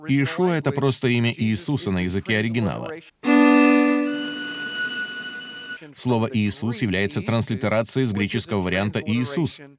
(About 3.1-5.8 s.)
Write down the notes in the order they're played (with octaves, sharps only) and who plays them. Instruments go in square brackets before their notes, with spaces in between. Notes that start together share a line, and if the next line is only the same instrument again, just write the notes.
[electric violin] B3 D4
F#6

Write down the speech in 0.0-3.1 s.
Иешуа— это просто имя Иисуса на языке оригинала.